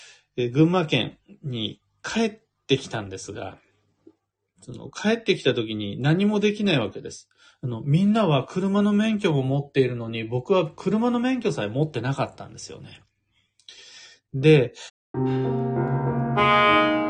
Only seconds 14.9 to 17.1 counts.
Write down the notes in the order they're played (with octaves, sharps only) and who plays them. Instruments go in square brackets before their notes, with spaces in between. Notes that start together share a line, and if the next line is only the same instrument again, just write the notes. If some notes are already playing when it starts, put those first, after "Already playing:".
[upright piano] C3
A#3
C#2
A#3
[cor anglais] G#3 [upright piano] G#4
[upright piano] D#4